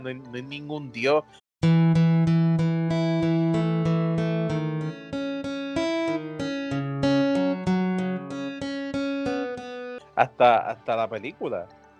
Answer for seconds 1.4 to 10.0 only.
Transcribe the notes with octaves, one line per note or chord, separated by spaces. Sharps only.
E3
E3
E3
E3
E4
E3
A3
E3
A3
D#3
C#4
C#4
C#4
E4
D#3
C#4
C#3
C#4
F#3
F#3
C#3
C#4
C#4
C#4
B3
B3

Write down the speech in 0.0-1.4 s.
No hay, no hay ningún dios